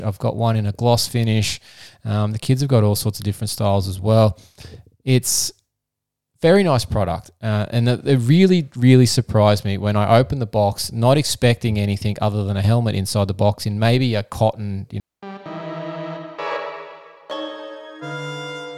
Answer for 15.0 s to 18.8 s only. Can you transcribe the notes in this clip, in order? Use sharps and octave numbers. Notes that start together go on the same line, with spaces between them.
G3
D#3 E3
G#4 A#4 B4 C#5 D5 E5
D#4 A4 C#5 D#5 G#6
D3 B4 F5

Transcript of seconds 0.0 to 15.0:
I've got one in a gloss finish. Um, the kids have got all sorts of different styles as well. It's very nice product, uh, and it, really, really surprised me when I opened the box, not expecting anything other than a helmet inside the box in maybe a cotton, you